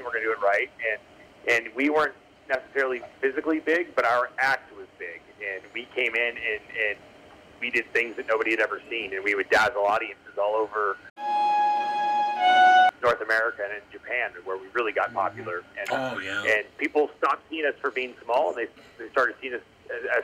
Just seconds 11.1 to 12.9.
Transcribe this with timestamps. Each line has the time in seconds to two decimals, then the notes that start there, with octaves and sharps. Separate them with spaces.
11.20 G#5
11.80 G#5
12.40 F#5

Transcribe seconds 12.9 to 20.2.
North America and in Japan, where we really got popular. And Oh, yeah. and people stopped seeing us for being small, and they they started seeing us as,